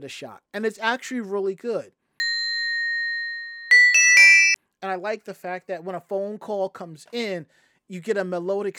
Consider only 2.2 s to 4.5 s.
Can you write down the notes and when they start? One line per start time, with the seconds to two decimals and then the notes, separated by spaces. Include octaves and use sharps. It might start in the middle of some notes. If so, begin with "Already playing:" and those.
Already playing: A#6
3.71 B6
3.94 E7
4.17 D7